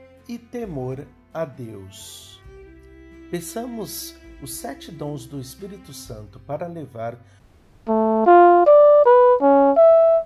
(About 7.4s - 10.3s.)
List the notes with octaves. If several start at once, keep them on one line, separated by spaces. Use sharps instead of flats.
A3
F4
D5
B4
C#4
E5